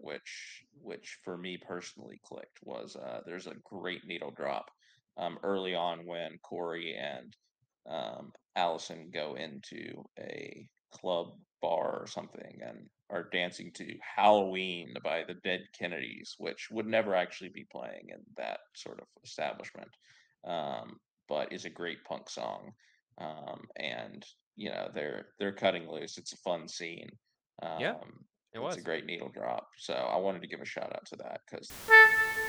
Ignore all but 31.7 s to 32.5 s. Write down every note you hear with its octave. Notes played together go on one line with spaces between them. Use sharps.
A4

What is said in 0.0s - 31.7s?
which which for me personally clicked was uh there's a great needle drop um early on when Corey and um Allison go into a club bar or something and are dancing to Halloween by the Dead Kennedys, which would never actually be playing in that sort of establishment, um, but is a great punk song. Um, and you know they're they're cutting loose. It's a fun scene. Um, yeah, it was a great needle drop. So I wanted to give a shout out to that because